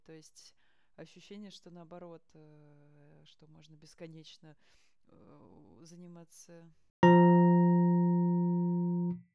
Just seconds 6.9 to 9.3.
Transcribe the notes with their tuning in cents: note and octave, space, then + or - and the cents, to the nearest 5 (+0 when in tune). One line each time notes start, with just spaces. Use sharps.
F3 +0 A#5 +0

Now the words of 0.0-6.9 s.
То есть ощущение, что наоборот, э, что можно бесконечно э, заниматься